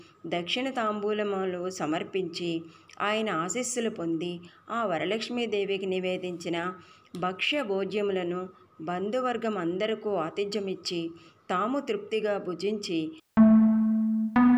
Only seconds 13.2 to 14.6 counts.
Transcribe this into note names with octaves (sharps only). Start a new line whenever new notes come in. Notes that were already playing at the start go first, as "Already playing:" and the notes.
A3
B3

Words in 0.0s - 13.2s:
దక్షిణ తాంబూలములు సమర్పించి ఆయన ఆశీస్సులు పొంది ఆ వరలక్ష్మీదేవికి నివేదించిన భక్ష్య భోజ్యములను బంధువర్గం అందరకు ఆతిథ్యమిచ్చి తాము తృప్తిగా భుజించి